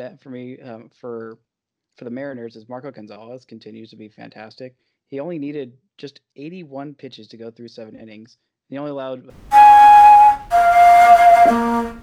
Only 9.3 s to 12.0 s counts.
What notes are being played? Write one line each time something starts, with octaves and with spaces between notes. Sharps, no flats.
G#5
F5
A#3